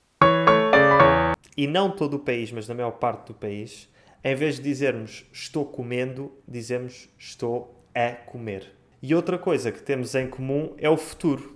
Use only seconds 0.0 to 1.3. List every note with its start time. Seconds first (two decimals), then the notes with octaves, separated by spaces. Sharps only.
0.21 E3 C#5 C#6
0.47 A3 C#5 C#6
0.73 C#3 D5 D6
0.91 B5
0.99 E2 C#5 C#6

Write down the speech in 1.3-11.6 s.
e não todo o país, mas na maior parte do país, em vez de dizermos estou comendo, dizemos estou a comer. E outra coisa que temos em comum é o futuro.